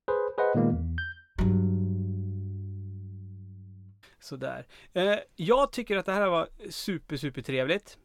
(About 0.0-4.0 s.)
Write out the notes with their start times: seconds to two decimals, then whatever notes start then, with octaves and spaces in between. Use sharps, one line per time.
0.08 G#4 B4 C5
0.38 G#4 B4 C5 D#5 F#5
0.55 A#2 D#3 G#3 A#3 B3
0.73 E2
0.98 G6
1.38 G2 F#3